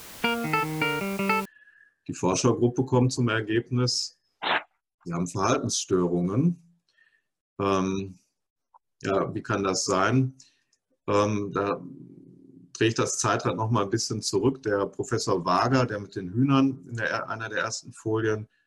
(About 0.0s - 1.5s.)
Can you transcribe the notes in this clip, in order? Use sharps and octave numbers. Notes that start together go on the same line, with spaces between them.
A#3 A#4
D#3
A4
D#3
D3 A#4
G3
G3
A4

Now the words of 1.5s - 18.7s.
Die Forschergruppe kommt zum Ergebnis, sie haben Verhaltensstörungen. Ähm, ja, wie kann das sein? Ähm, da drehe ich das Zeitrad noch mal ein bisschen zurück. Der Professor Wager, der mit den Hühnern in der, einer der ersten Folien,